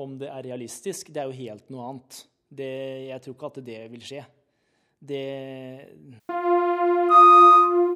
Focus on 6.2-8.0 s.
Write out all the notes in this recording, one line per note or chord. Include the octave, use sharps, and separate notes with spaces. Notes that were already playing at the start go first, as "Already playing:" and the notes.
F4
D#6